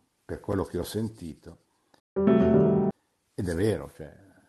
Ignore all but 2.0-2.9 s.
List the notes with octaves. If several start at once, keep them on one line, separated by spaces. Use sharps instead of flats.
G3
C3 F#3 A3
F#3 A3
D#3 G3
G3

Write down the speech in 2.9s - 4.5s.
ed è vero, cioè,